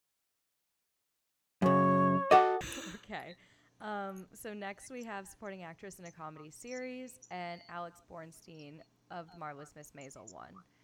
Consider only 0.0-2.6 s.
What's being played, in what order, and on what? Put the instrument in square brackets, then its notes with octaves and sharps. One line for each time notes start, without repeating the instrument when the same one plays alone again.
[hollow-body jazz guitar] F#2 C#3 [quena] C#5
[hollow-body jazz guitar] F#4 A4 D#5 [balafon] F#5 D6